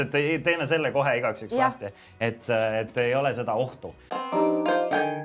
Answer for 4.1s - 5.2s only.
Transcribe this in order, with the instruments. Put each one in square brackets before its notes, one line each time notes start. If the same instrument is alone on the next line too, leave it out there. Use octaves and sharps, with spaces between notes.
[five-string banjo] B3 C4
[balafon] F3 G4 [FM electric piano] D4 D#4 D6
[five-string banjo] F4 C5
[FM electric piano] D3 [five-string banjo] D#3 G5 G#5